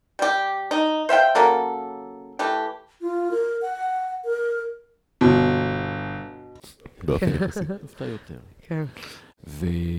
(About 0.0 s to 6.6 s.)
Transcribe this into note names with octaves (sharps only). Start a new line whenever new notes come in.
G3 G4
D#4
C5 E5 F5 G5
C#3 F#3 A#3 A4
E3 A3 G4
F4
A#4
F#5
A#4
G1 B2